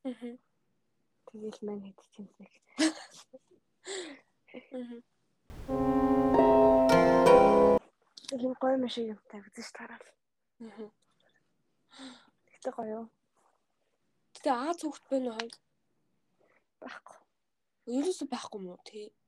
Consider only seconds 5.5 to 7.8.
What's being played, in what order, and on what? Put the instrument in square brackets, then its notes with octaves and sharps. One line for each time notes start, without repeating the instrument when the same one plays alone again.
[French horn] C#3 [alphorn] C4
[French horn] G#4 [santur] E5 A#5
[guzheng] F3 A#4 [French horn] C5
[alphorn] G#3 [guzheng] C#4 G5 A#5 [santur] B4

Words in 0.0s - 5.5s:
Аа. Тэгээл мань хэд тэмцэх. Аа.